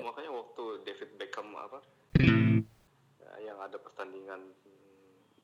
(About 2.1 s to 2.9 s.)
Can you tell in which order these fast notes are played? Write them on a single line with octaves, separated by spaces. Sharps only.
D#3 C3 E3 A2